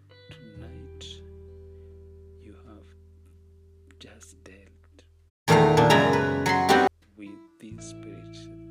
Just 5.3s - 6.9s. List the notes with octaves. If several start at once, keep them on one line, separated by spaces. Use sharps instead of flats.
E2 A#2 D#3 A3 F5 A#5
A#2 D4
F#2 C#3 G#3 E5 A#5 B5
B4
F#3 B5 C6
G3 B3 C4 D#4 F#4 G4